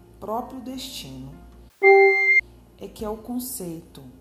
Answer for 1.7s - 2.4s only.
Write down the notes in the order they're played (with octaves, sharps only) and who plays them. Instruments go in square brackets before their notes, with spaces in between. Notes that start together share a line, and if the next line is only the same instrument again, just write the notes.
[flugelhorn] G4 [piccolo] C7